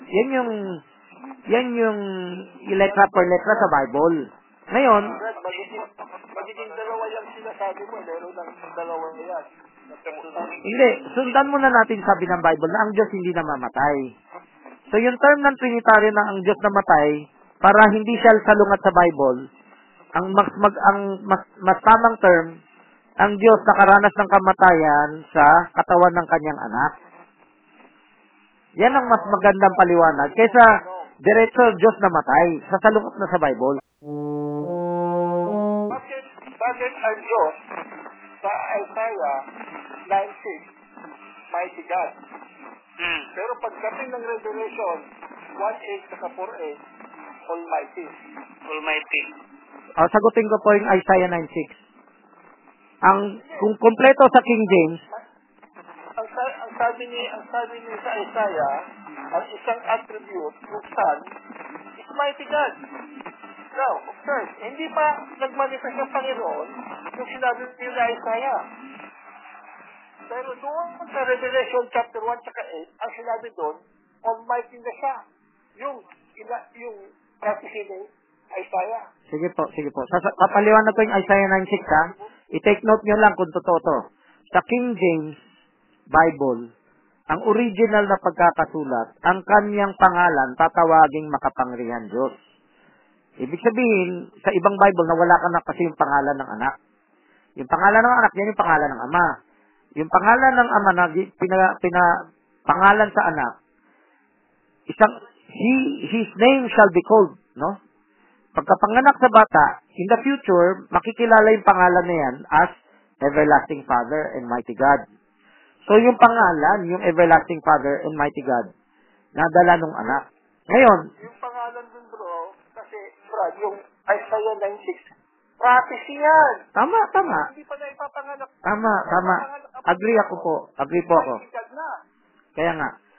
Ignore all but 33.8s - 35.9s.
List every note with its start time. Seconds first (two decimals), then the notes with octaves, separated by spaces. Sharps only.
34.04 D3
34.63 F3
35.47 G#3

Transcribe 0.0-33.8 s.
Yan yung, yan yung letra per letra sa Bible. Ngayon, magiging, magiging dalawa yung sinasabi mo, meron ng dalawa yan. Hindi, sundan muna natin sabi ng Bible na ang Diyos hindi namamatay. So yung term ng Trinitarian na ang Diyos namatay, para hindi siya salungat sa Bible, ang mas, mag, ang mas, mas tamang term, ang Diyos nakaranas ng kamatayan sa katawan ng kanyang anak. Yan ang mas magandang paliwanag kaysa diretso Diyos namatay, sa salungat na sa Bible.